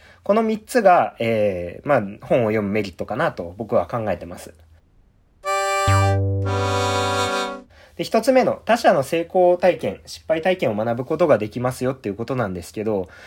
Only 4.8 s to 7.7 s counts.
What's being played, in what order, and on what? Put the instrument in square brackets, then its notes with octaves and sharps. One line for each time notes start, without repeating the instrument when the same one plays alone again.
[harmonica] G4 D5
[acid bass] G2
[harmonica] G3 B3 C#4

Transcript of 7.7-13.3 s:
で、一つ目の他者の成功体験、失敗体験を学ぶことができますよっていうことなんですけど、